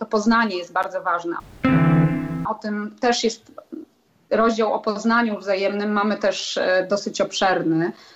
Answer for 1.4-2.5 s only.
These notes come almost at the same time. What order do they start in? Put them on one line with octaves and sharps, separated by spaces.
C4 D3 E3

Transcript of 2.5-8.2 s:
O tym też jest rozdział o poznaniu wzajemnym, mamy też e, dosyć obszerny